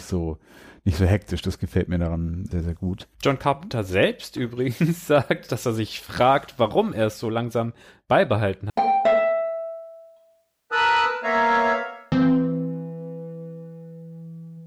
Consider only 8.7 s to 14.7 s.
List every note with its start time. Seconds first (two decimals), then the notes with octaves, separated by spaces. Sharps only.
8.77 G5
9.05 E5
10.72 A#4 B4 A5 D#6 E6 F#6
11.23 A#3 B3 C#5 E5 F5 A#5
12.12 E3 C4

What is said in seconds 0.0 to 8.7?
so, nicht so hektisch. Das gefällt mir daran sehr, sehr gut. John Carpenter selbst übrigens sagt, dass er sich fragt, warum er es so langsam beibehalten